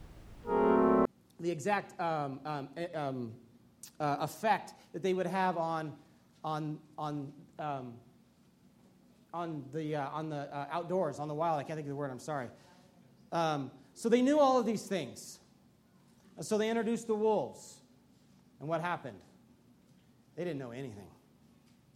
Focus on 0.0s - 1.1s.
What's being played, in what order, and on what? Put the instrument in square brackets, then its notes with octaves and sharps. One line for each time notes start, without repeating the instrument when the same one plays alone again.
[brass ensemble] A#2 F#3 A3 C4 G#4 A#4